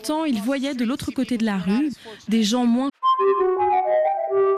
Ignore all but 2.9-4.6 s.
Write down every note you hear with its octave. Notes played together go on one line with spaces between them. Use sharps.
C6
G4
F#4
G#5
F#5
D#5
G5
E5
G4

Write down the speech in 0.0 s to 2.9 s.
temps, il voyait de l'autre côté de la rue des gens moins